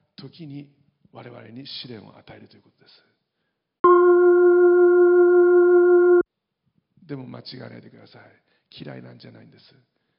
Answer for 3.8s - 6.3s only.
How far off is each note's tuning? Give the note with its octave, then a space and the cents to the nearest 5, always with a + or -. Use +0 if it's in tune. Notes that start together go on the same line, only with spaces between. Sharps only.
F4 +25